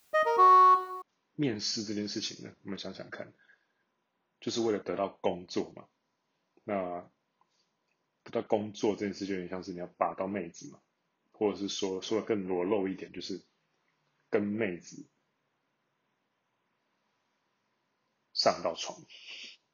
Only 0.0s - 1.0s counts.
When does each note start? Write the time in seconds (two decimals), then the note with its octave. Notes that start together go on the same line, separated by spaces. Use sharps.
0.14 D#5
0.26 A#4
0.38 F#4